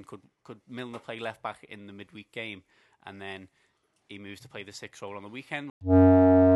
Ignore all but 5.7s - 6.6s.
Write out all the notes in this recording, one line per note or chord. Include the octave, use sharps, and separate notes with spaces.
F#2